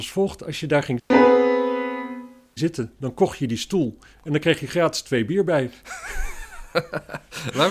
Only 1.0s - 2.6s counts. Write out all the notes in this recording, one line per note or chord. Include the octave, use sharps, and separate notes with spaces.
B3 C4 G#4 B4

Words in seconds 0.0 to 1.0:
als volgt. Als je daar ging